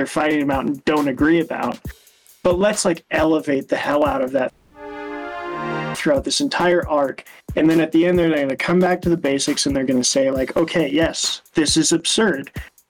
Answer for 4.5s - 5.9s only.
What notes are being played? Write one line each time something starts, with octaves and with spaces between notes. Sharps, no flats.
D4 G#4
F4
D#3 A#3 G4 C5 A#5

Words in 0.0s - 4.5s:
fighting about and don't agree about. But let's like elevate the hell out of that